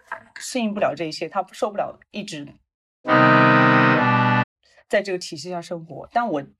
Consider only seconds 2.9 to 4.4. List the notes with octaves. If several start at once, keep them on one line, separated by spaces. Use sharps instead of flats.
C3 D#3 G3 B3 D#4
B2 G3 D4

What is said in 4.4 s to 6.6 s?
在这个体系下生活，但我